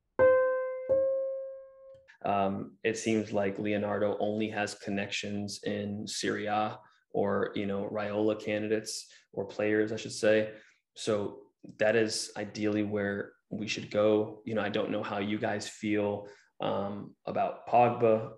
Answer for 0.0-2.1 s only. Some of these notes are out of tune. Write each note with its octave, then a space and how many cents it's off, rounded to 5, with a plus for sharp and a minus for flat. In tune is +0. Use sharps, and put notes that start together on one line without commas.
C5 -25
C5 +40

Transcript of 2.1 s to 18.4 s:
Um, it seems like Leonardo only has connections in Serie A or you know Raiola candidates or players, I should say. So that is ideally where we should go. You know, I don't know how you guys feel um, about Pogba.